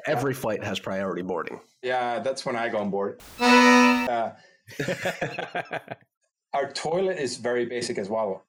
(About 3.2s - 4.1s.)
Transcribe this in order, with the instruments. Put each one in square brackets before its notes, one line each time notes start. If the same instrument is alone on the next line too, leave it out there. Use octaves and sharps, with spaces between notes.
[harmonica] B3 [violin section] D5 A#5 E6